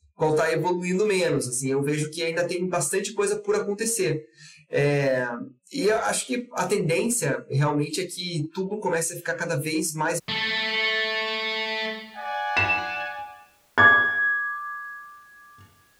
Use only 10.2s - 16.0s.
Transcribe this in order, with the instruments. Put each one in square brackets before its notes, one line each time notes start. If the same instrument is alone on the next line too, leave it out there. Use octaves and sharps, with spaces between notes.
[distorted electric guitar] A3 A4
[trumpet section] D5 F#5 G#5
[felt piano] E7
D6 G#6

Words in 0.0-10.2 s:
qual está evoluindo menos. Assim, eu vejo que ainda tem bastante coisa por acontecer. É, e acho que a tendência realmente é que tudo comece a ficar cada vez mais